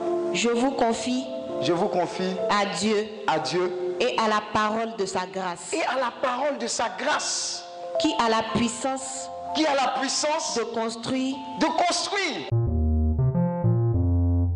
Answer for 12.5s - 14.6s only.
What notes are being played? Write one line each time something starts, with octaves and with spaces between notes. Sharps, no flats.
A#2
D#2
C3
F3
A#2
F2